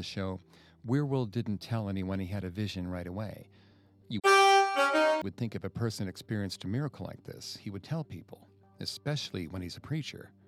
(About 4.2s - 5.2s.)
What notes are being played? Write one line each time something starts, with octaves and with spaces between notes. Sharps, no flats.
G4
C#4
D#4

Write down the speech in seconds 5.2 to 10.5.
would think if a person experienced a miracle like this, he would tell people, especially when he's a preacher.